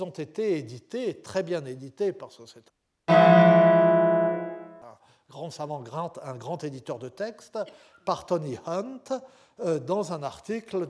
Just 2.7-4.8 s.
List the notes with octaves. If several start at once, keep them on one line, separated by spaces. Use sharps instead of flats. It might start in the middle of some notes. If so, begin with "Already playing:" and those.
E3 F3 G#3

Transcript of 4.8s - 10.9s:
un grand savant, un grand éditeur de textes, par Tony Hunt, dans un article